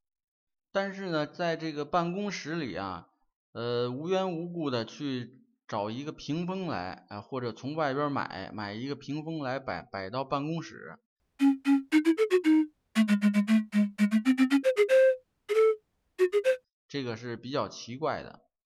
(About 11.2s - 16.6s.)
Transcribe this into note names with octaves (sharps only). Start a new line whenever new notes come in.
C#4
C#4
D#4
E4
A4
F#4
D#4
A3
G#3
G#3
G#3
A3
G#3
G#3
A3
C4
C4
C#4
C5
G#4
C5
G#4
A4
F#4
G#4
C5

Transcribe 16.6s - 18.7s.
这个是比较奇怪的。